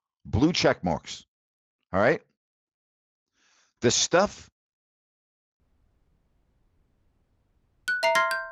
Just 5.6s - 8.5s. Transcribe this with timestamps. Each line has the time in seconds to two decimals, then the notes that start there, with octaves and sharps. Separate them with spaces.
7.88 F#6
8.03 E5 A#5 C7
8.15 C6 F6 G#6 A#6 C7
8.31 G6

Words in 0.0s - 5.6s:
blue check marks, all right? The stuff